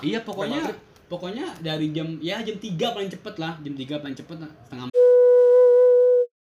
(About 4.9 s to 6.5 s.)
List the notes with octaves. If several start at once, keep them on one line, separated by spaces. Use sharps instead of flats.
B4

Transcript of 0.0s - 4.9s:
Iya pokoknya pokoknya dari jam ya jam 3 paling cepet lah jam 3 paling cepet lah, setengah